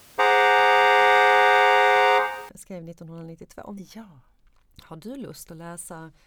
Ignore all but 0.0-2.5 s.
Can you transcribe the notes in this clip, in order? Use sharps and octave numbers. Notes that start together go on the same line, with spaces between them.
G#4 C5 F#5 A#5 D6